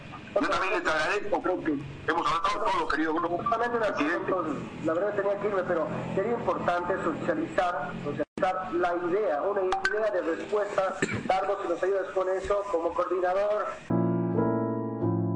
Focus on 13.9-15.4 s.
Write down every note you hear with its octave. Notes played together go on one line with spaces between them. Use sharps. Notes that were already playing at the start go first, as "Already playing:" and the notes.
Already playing: A#2 F3 C#4 E4
A#2 A3 C#4 E4 A#4
A2 F3 C#4 E4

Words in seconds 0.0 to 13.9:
Yo también les agradezco, creo que hemos hablado todo, querido grupo. La verdad tenía que irme, pero sería importante socializar, socializar la idea, una idea de respuesta. Carlos, si nos ayudas con eso, como coordinador,